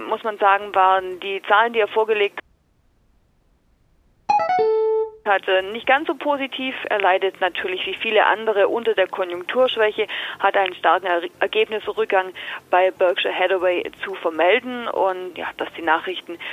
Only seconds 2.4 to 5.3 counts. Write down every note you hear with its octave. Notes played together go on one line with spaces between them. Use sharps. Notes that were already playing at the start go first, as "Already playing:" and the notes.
G#5
E5
F#5
A4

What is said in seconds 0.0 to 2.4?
muss man sagen, waren die Zahlen, die er vorgelegt